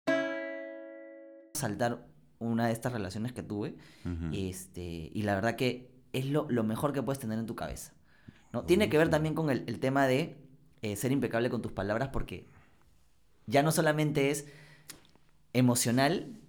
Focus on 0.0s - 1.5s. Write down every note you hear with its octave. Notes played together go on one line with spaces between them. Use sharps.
C#4 E4